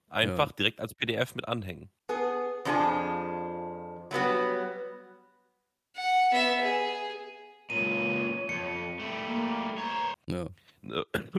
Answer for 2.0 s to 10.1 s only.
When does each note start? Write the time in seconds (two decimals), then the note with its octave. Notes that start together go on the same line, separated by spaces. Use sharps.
2.09 B3 G#4
2.65 F2 F3 D4 F#4 G#4 G#5
4.11 F#3 G3 B3 F#4
5.96 F#5
6.32 B3 E5
6.62 G#4
7.70 C#2 A#2 C#5 D#7
8.49 F2 C#7
9.00 G3 A3
9.25 A#3
9.78 C5 C#5 A#5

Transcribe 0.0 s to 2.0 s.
Einfach ja. direkt als PDF mit anhängen.